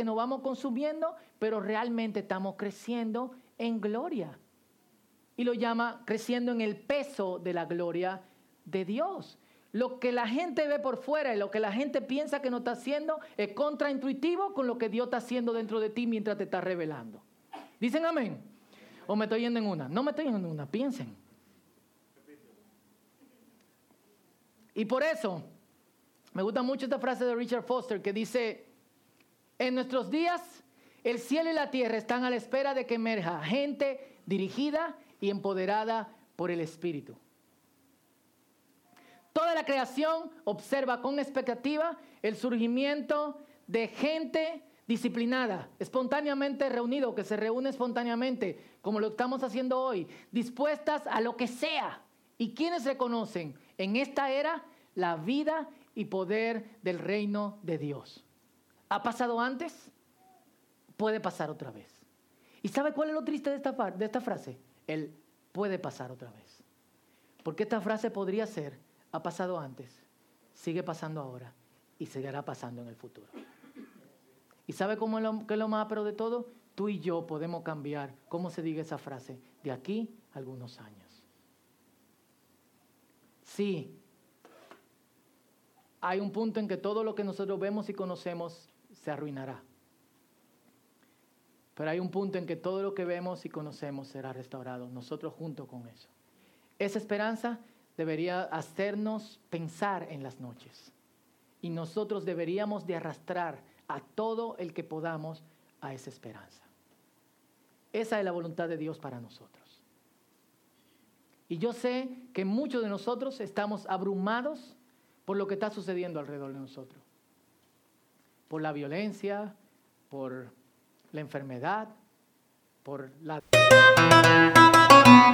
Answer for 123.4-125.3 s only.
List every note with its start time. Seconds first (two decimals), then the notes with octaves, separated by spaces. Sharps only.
123.53 D#5
123.71 C5
123.97 E3
124.11 E4
124.24 E3
124.56 E4
124.74 E4
124.90 C#4
125.05 B3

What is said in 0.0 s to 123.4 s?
nos vamos consumiendo, pero realmente estamos creciendo en gloria. Y lo llama creciendo en el peso de la gloria de Dios. Lo que la gente ve por fuera y lo que la gente piensa que no está haciendo es contraintuitivo con lo que Dios está haciendo dentro de ti mientras te está revelando. Dicen amén. ¿O me estoy yendo en una? No me estoy yendo en una, piensen. Y por eso, me gusta mucho esta frase de Richard Foster que dice, en nuestros días el cielo y la tierra están a la espera de que emerja gente dirigida y empoderada por el Espíritu. Toda la creación observa con expectativa el surgimiento de gente disciplinada, espontáneamente reunido, que se reúne espontáneamente, como lo estamos haciendo hoy, dispuestas a lo que sea. ¿Y quienes reconocen en esta era la vida y poder del reino de Dios? ¿Ha pasado antes? Puede pasar otra vez. ¿Y sabe cuál es lo triste de esta, de esta frase? El puede pasar otra vez. Porque esta frase podría ser, ha pasado antes, sigue pasando ahora y seguirá pasando en el futuro. ¿Y sabe cómo es lo, qué es lo más pero de todo? Tú y yo podemos cambiar cómo se diga esa frase de aquí a algunos años. Sí, hay un punto en que todo lo que nosotros vemos y conocemos se arruinará. Pero hay un punto en que todo lo que vemos y conocemos será restaurado, nosotros junto con eso. Esa esperanza debería hacernos pensar en las noches. Y nosotros deberíamos de arrastrar a todo el que podamos a esa esperanza. Esa es la voluntad de Dios para nosotros. Y yo sé que muchos de nosotros estamos abrumados por lo que está sucediendo alrededor de nosotros. Por la violencia, por la enfermedad, por la